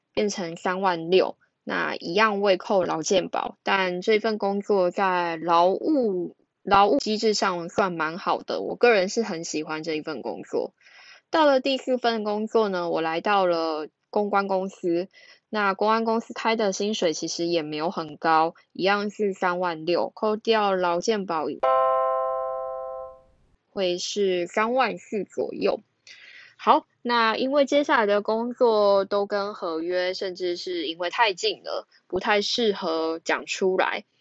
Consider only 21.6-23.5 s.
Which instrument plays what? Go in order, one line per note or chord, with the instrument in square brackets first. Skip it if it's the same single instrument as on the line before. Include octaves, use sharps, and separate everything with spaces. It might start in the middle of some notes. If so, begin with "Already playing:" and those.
[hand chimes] C5 E5 G5 C6 E6